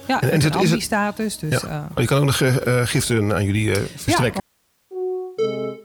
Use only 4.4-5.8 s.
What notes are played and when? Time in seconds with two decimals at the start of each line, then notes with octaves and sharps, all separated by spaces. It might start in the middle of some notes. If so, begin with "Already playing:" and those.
4.92 F#4
5.38 C3 G#3 A4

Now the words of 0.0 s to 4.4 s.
Ja, En- en en, is het- ambi-status. Dus, eh, Maar je kan ook nog eh, eh, giften aan jullie eh, ja, verstrekken.